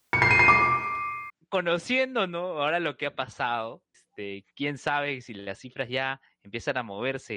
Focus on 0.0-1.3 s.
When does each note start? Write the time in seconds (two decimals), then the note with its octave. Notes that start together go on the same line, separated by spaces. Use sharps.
0.13 C#7
0.22 C7
0.31 D#7
0.39 C7
0.48 D6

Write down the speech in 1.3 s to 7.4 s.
conociendo, ¿no? Ahora lo que ha pasado, este, quién sabe si las cifras ya empiezan a moverse